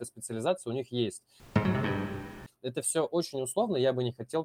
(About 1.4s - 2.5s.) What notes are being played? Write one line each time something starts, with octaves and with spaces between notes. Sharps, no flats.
G#2
F#3
C3
G2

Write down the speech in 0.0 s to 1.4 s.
специализация у них есть.